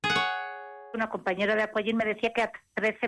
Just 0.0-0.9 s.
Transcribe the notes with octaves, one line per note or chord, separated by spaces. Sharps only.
G#4
F#5
C#5